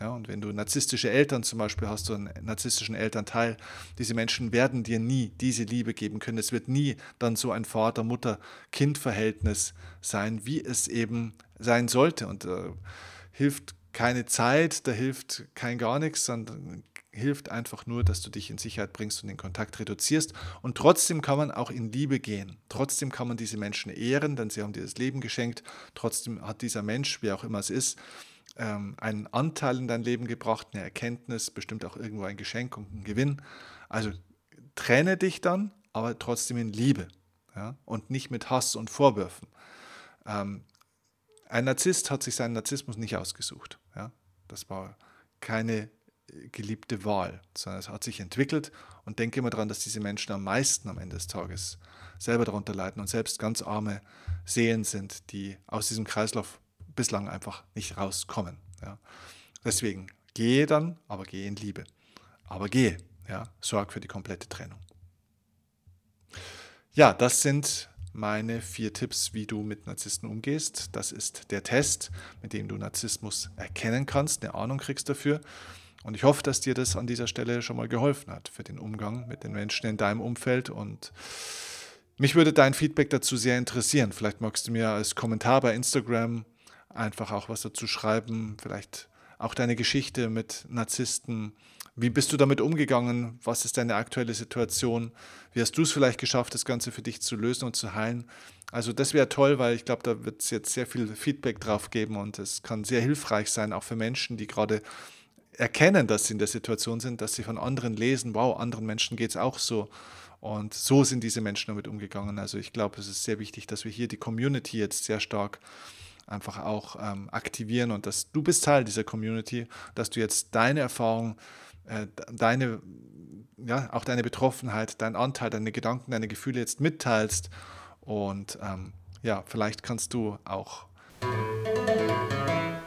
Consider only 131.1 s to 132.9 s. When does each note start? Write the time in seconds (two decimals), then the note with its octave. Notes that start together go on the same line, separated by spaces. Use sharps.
131.22 B2
131.32 A2
131.65 A3
131.76 B3
131.87 A3
131.98 E3
132.09 B2
132.30 C#3
132.48 E3